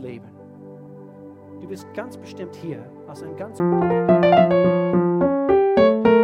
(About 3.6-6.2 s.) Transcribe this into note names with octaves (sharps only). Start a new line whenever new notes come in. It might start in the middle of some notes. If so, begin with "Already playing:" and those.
Already playing: F3
G4
F4
A#4
F3 E5
D5
F5
F3 E5
C#5
F3
F3
C#4
G4
A3 C#5
A3 A#4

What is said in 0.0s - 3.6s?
Leben? Du bist ganz bestimmt hier aus einem ganz